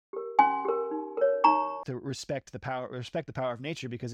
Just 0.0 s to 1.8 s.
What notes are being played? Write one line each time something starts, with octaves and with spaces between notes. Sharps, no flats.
G4 A#4
C#4 G#5 C6
G4 A#4
D#4
A#4 C#5
D#4 A#5 C#6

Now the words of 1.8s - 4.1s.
to respect the power, respect the power of nature because